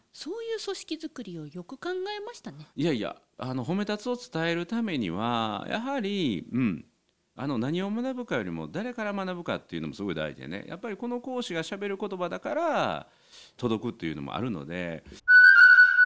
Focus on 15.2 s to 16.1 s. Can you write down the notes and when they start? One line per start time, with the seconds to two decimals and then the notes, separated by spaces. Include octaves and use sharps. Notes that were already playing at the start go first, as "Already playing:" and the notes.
15.28 F#6
15.44 G6
15.55 F6
15.60 F#6
15.71 F#6
15.81 F#6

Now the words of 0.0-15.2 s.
そういう組織作りをよく考えましたね。いやいやあの褒め立つを伝えるためにはやはり、うん、あの何を学ぶかよりも誰から学ぶかっていうのもすごい大事でね。やっぱりこの講師がしゃべる言葉だから届くっていうのもあるので